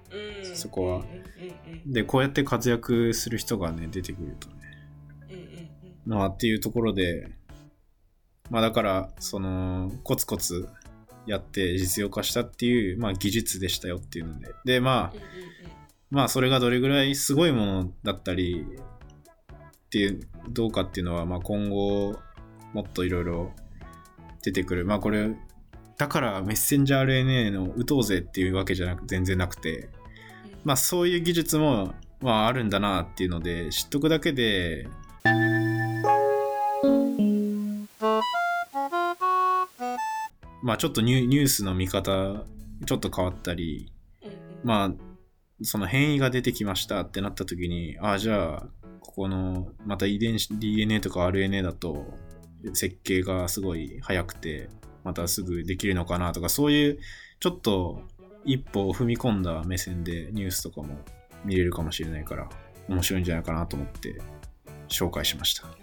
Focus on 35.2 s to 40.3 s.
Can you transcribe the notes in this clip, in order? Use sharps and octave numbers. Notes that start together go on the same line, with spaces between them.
A#2 E4 G5 A6
G#4 C#5 G#5
A#3 C#4
G#3
A3
B5
F5
C#4
F4
F#4
B3
A5